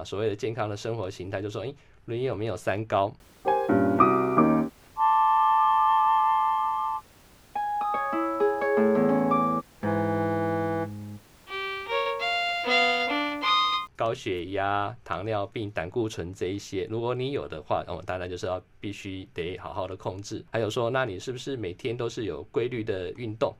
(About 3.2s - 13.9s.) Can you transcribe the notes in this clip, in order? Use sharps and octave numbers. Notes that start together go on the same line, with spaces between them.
G4 A#4 C5 G#5
G2 A#2 C#4
C2 F#4 D6 D#6
D#2 A#3 C#4 D#4 D6
A5 C6 D6
G#5
D#6
C#5
E4
G#4
C#5
A2
E2
C#4
D6
G#2 E3
G4
A#4 C#5
F5
B3 F5
D4
C6 D#6